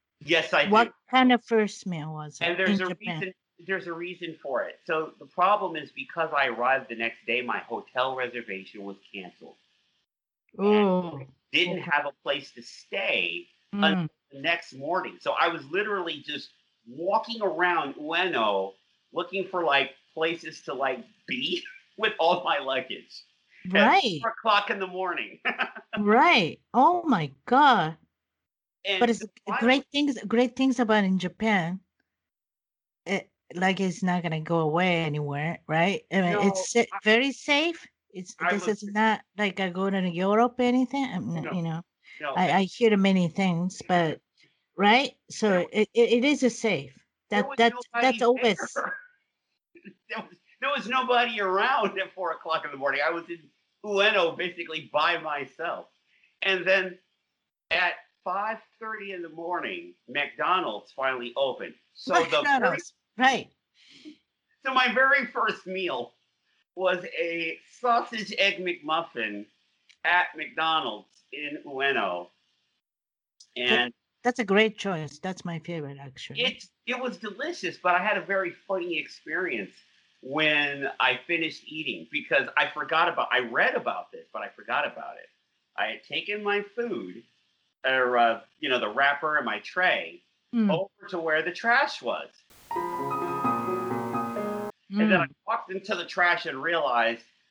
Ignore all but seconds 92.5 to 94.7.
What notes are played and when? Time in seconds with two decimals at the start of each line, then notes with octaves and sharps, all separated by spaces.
92.71 A#5
92.76 F3 B5
92.93 B5
92.99 C#3
93.11 D#6
93.22 F3
93.28 D#6
93.44 A#2 D#6
93.67 F#3
93.91 A#2
94.13 A#2 D#6
94.36 G#3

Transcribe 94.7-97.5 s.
and then I mm. walked into the trash and realized